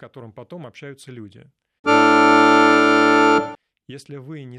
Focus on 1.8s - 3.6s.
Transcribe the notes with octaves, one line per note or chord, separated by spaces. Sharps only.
A2 D4 A4 D6 F6